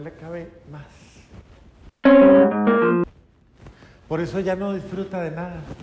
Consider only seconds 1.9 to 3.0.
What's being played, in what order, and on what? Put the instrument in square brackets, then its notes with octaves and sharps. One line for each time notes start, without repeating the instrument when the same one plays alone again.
[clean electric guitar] C4 C#4
G3
G#2
G#2
A#3
F3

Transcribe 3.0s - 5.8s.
Por eso ya no disfruta de nada,